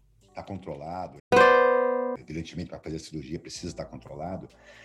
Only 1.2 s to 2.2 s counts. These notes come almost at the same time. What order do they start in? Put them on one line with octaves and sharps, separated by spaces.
B3 C5 D5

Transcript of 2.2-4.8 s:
evidentemente para fazer a cirurgia precisa estar controlado,